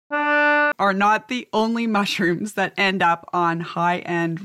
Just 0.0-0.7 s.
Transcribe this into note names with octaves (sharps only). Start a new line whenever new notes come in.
D4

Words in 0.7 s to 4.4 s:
are not the only mushrooms that end up on high end